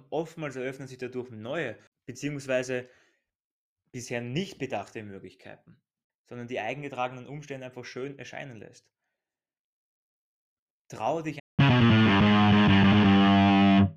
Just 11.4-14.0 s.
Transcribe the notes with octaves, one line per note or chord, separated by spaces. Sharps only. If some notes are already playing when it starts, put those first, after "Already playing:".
C#3
B2
A#2
A2
G2
G#2
G#2
G2
G2
G#2
G2